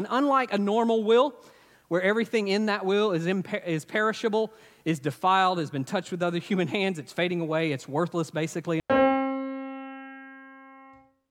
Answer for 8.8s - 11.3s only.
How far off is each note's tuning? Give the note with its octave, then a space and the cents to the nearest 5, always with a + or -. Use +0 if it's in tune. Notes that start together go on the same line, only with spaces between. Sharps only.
C4 +40